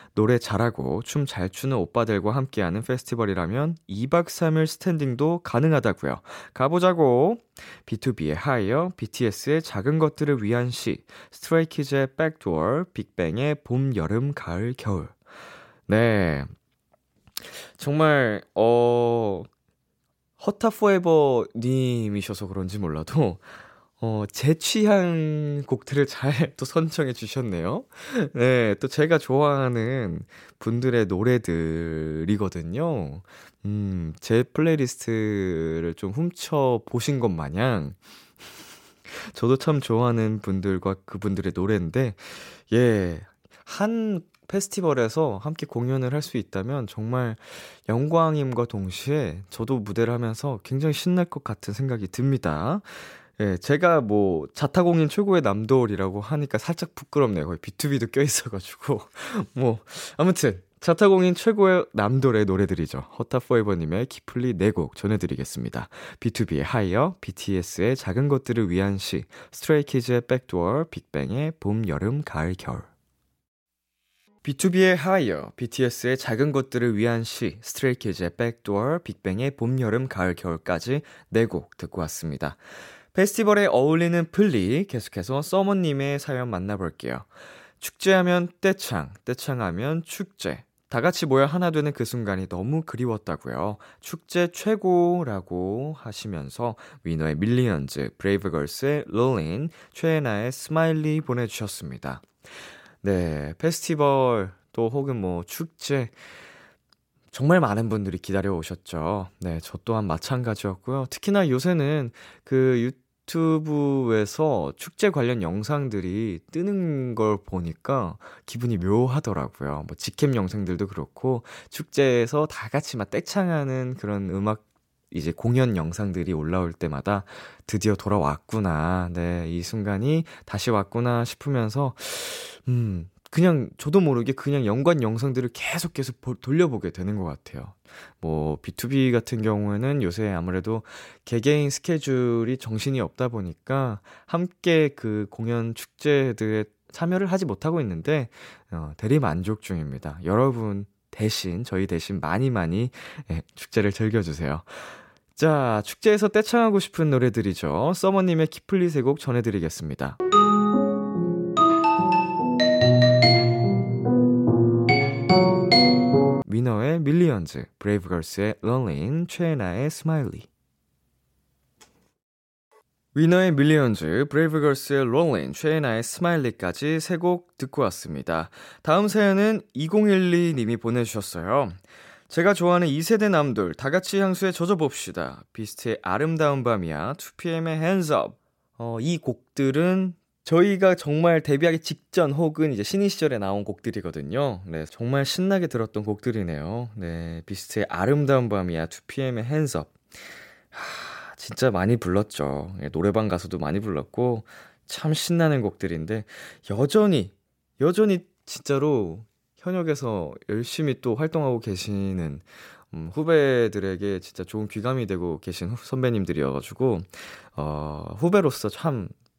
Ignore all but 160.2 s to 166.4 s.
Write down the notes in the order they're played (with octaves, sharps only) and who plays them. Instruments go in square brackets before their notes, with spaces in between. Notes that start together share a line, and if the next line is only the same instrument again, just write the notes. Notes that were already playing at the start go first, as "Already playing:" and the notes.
Already playing: [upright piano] F#4
[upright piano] G#3 [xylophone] D#6
[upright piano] C#4
F3
[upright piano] E4 [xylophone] D#6
[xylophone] A5
[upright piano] F#3
[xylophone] A5
[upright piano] B3
[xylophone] D#5
[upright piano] B2 [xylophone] D#5
[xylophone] D#5
[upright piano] A#2 [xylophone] F5
[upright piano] G3
B3
A#2
[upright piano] C#3 [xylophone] F#5
[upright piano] F#3 [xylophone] F#5
[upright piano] B3 [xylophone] F5
[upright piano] C#3